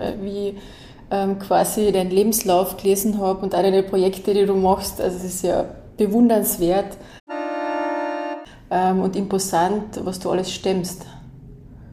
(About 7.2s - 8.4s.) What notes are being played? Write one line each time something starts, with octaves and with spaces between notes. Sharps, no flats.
D4 D#4 F4 A5 A#5 F6